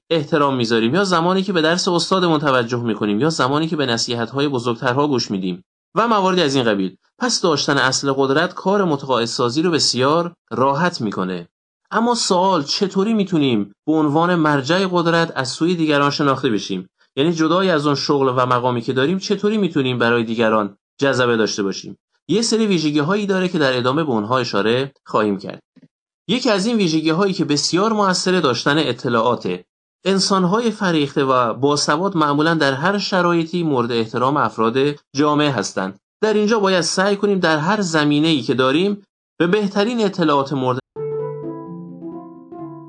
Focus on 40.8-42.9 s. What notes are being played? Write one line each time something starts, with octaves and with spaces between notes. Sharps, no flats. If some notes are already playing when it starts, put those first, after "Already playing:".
D3 A4
A4
D3 B4
C4 E4
F3
C4
E4
C4 F4
C4
F4
D3 E4